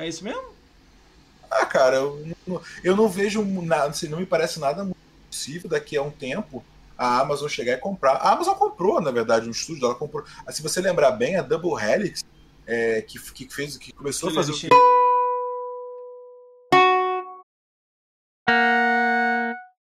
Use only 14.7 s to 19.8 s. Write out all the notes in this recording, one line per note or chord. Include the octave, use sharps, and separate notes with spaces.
B4
F#4
A#3 F#5